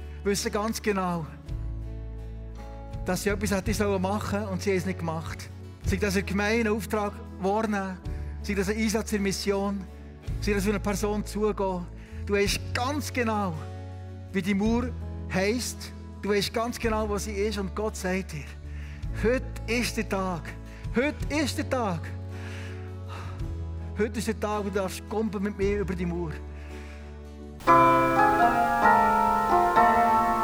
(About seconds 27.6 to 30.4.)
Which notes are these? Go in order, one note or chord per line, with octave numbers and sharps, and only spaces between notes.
C3 E4 D6
G4 G#4
A#3 F5
G#3 A4 A#4
F4 G4
A3 A#3 A4 D#5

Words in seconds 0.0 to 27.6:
wissen ganz genau, dass sie etwas hätten machen sollen und sie haben es nicht gemacht. Sei das ein gemeiner Auftrag wahrnehmen, sei das ein Einsatz in Mission, sei das für eine Person zugehen. Du weißt ganz genau, wie die Mauer heisst. Du weißt ganz genau, was sie ist. Und Gott sagt dir, heute ist der Tag. Heute ist der Tag. Heute ist der Tag, wo du darfst mit mir über die Mauer.